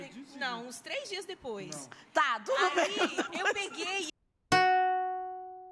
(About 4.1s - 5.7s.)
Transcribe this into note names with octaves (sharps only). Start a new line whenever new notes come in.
F#4